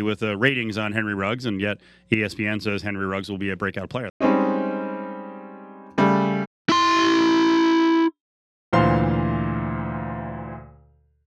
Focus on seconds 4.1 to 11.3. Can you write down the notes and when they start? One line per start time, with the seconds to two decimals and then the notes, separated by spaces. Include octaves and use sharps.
4.20 G3 G#3 C4 C#4 D#4
5.98 C#3 G3 A3
6.69 E4 C6
8.73 D2 A#2 E3 C5 F5 C6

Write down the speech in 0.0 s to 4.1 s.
with uh, ratings on Henry Ruggs, and yet ESPN says Henry Ruggs will be a breakout player.